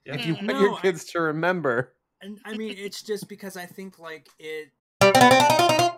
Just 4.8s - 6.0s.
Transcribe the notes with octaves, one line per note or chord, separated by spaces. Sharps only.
G3
C4
B3
C4
D4
D#4
F4
D#4
F4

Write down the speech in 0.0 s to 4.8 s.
if you want No, your I- kids to remember and I mean, it's just because I think like it.